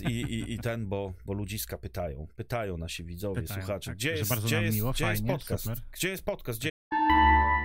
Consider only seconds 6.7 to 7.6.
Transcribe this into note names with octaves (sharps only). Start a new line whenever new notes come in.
D#4 A5
D2 B5